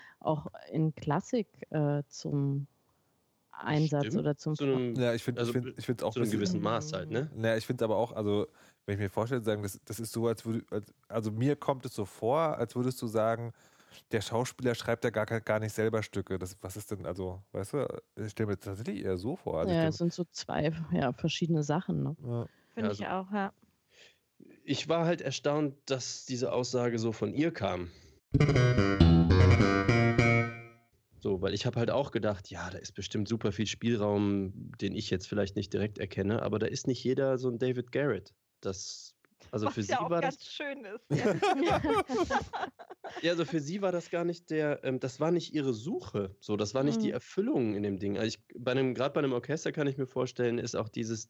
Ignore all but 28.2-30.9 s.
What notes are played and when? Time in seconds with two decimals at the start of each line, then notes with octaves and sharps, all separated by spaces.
28.34 C#3
28.40 D3
28.48 C#3
28.55 B2
28.77 G2
29.00 E2
29.30 F#2
29.40 B2
29.50 A#2
29.60 G2
29.88 A#2
30.18 A#2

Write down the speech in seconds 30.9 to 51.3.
So, weil ich habe halt auch gedacht, ja, da ist bestimmt super viel Spielraum, den ich jetzt vielleicht nicht direkt erkenne, aber da ist nicht jeder so ein David Garrett. Das also Was für ja sie war ganz das schön ist. ja, also für sie war das gar nicht der, ähm, das war nicht ihre Suche. So, das war nicht mhm. die Erfüllung in dem Ding. Also ich, bei einem, gerade bei einem Orchester kann ich mir vorstellen, ist auch dieses,